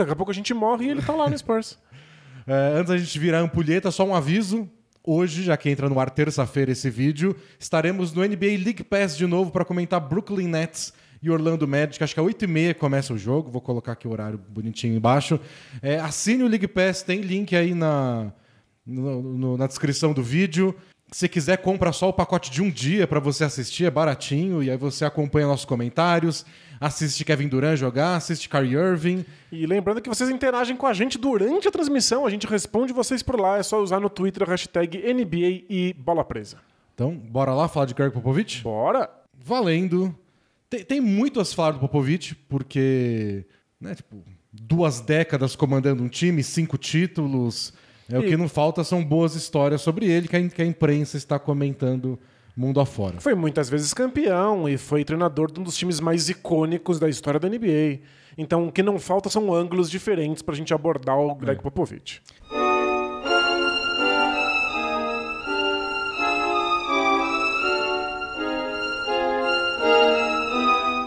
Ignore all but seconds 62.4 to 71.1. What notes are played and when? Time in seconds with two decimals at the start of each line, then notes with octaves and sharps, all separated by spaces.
62.52 B3 D4 F#4 A4 D#6
63.25 C#4 F4 A4 F6
63.61 F6
63.98 B3 D4 G4 F6
64.35 E6
64.71 A#3 D#4 G#4 D#6
65.08 E6
65.44 D4 G4 F6
65.80 F6
66.16 D4 F4 G#4 E6
66.53 D#6
66.90 C#4 E4 G4 D6
67.25 E6
67.62 D4 F#4 A4 F6
67.99 F6
68.35 C4 D#4 G#4
68.70 F6
69.07 C4 F4 G#4
69.44 F6
69.80 A#3 D#4 G#4 F6
70.16 E6
70.52 B3 E4 G4 D#6